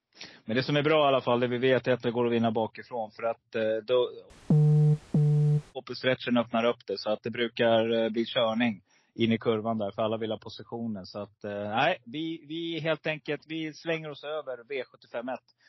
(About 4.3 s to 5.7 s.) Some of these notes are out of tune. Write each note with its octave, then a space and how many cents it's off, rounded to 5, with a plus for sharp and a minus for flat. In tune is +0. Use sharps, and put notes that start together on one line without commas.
D3 +45
D3 +20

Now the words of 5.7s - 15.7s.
stretchen öppnar upp det. Så att det brukar eh, bli körning in i kurvan där. För alla vill ha positionen. Så att, eh, nej, vi, vi helt enkelt, vi slänger oss över V751.